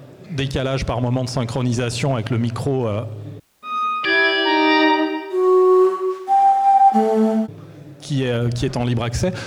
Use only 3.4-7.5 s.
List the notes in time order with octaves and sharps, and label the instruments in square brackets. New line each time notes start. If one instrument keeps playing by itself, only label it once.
[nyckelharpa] D#6
[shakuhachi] E4 [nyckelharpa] G4 [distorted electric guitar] D5 [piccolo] G#6
[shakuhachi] D#4 [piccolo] A#5
[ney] F#4
G5
A3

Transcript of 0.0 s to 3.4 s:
décalage par moment de synchronisation avec le micro